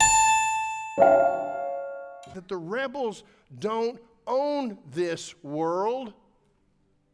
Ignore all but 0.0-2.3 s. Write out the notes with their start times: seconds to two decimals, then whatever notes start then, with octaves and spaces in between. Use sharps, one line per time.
0.01 A5
0.98 C#5 E5 F5